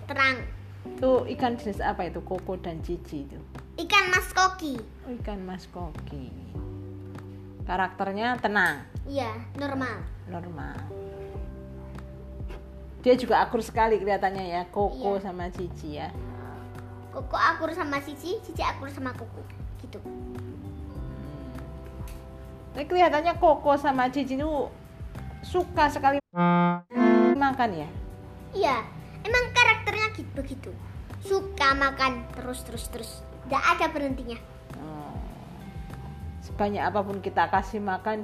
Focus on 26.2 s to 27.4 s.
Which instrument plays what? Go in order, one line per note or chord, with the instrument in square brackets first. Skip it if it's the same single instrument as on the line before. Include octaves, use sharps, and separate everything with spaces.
[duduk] F3
[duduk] A3 [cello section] B3 F4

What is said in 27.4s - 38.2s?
makan ya. Iya, emang karakternya gitu begitu. Suka makan terus terus terus. Gak ada berhentinya. Oh. Sebanyak apa pun kita kasih makan,